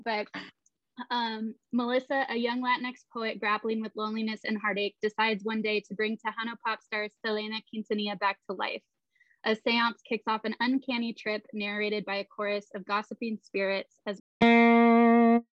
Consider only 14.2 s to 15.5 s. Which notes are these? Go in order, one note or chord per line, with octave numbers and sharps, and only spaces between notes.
A#3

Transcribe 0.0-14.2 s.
But um, Melissa, a young Latinx poet grappling with loneliness and heartache, decides one day to bring Tejano pop star Selena Quintanilla back to life. A seance kicks off an uncanny trip narrated by a chorus of gossiping spirits as